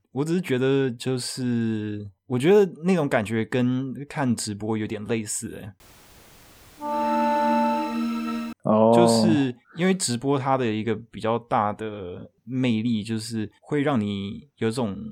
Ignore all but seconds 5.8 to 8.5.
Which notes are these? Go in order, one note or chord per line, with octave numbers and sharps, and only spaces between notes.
A#3 D4 D#4 E6